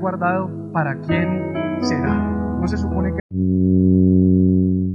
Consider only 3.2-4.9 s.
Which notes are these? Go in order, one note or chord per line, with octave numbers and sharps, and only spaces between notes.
F#2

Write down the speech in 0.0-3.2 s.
guardado, ¿para quién será? No se supone que